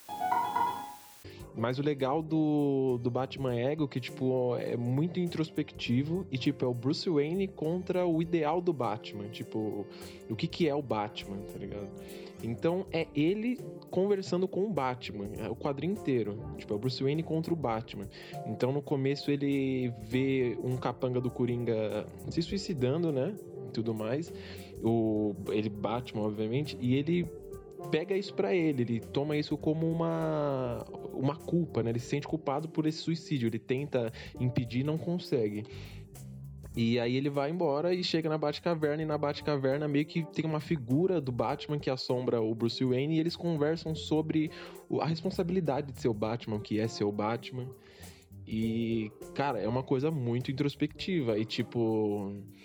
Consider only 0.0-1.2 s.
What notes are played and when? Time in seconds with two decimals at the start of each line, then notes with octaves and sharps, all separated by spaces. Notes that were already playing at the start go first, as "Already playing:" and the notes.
0.09 G#5
0.20 F#5
0.32 B5
0.44 G#5
0.56 B5
0.66 G#5